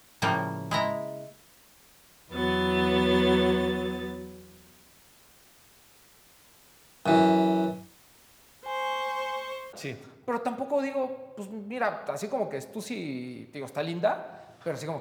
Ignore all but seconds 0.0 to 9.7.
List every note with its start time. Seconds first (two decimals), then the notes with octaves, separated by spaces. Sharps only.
0.22 A2 C#3 F3 G3 A#3
0.71 G#3 E4 A#5
2.31 E2 F#3 B3 A6
7.06 F#2 E3
8.66 C5 G#5 C#6